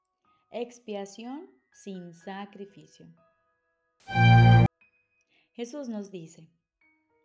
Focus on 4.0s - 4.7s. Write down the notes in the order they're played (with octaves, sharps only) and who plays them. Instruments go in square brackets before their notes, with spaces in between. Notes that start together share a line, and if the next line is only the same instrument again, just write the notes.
[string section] A#1 A#2 F3 G5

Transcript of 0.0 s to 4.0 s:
Expiación sin sacrificio.